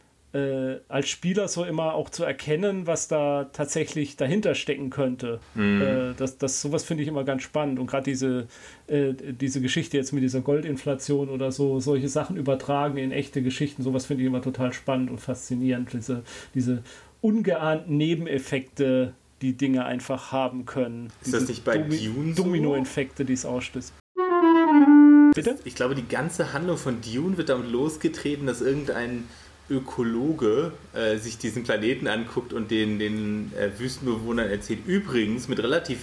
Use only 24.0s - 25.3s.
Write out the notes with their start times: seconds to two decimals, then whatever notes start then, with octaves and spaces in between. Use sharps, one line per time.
24.18 F#4
24.29 F4
24.42 E4
24.53 E4
24.65 D#4
24.72 D4
24.79 C#4
24.86 D4